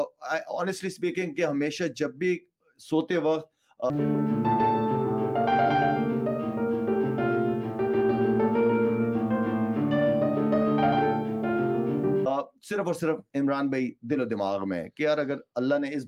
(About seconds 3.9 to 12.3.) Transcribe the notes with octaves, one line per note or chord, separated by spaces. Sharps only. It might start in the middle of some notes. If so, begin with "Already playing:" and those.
Already playing: D3
A3
A3
A#2
A2 A5
A3 A5
A3
C3
A2
A3
A#3 F5
C3 G5
F5
D3 G5
A3 F5
A#3
C3
A#3 D#5
A2
A#3 A#4
A2
A3 G4
C3
A#2 F4
A3
A3
A2
A#3 G4
A2 G4
A#2 G4
A3
A#3 A4
A#2 A#4
A3 A#4
A#2
A#3
A2
A#3 C5
A2
A#3
D3
A#3 D5
A2
D3 D#5
A3
A3 D#5
D3
G5
A#2 F5
G5
A3 A4
A3
A2
A3 F4
C3
A#3
D3
G3 G4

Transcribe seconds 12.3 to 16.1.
صرف اور صرف عمران بھائی دل و دماغ میں کہ یار اگر اللہ نے اس